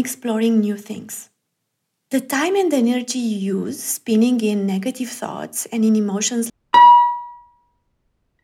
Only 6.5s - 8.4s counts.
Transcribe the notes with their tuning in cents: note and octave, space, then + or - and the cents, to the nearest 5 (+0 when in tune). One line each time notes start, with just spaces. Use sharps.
B5 -40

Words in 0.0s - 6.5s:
exploring new things. The time and energy you use spinning in negative thoughts and in emotions